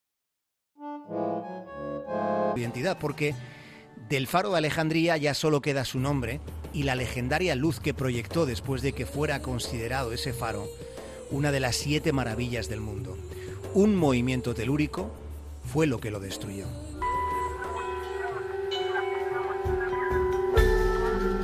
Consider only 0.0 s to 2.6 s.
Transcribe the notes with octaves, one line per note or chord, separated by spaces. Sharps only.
D4
A2 E3 F3 G#3
F#3 G#5
D2 C#5
G#2 F3 G#3 A3 C5 G#5